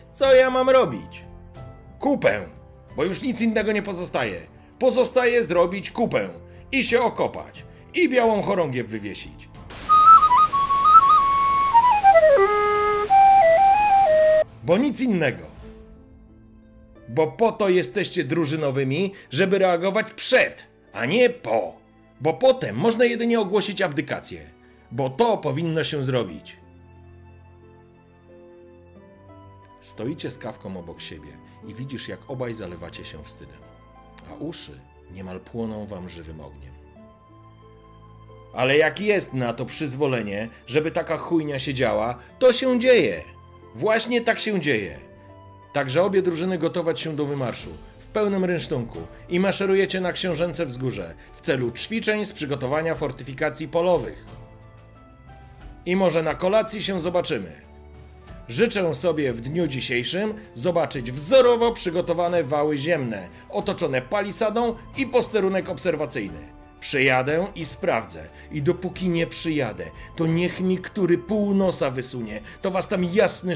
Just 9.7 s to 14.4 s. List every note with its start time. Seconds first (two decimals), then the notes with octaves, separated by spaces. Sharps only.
9.89 D#6
10.06 E6
10.17 C#6
10.21 D#6
10.30 B5
10.37 D#6
10.53 C#6
10.69 C#6
10.85 D#6
10.94 E6
11.01 C#6
11.10 D#6
11.18 C#6
11.73 A#5
11.82 B5
11.91 G#5
12.03 G5
12.13 E5
12.21 D#5
12.29 C#5
12.37 G4
12.46 G#4
13.10 G5
13.42 E5
13.57 G5
13.74 G#5
13.90 G5
14.06 D#5